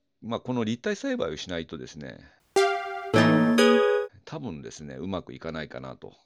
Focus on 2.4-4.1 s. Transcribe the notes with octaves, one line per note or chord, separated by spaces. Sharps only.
G4 F5
A2 E3 A#3 D#4 A4 C#5 A6
G#4 B4 C#5 D#6 G#6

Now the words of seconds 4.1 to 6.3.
多分ですね、うまくいかないかなと。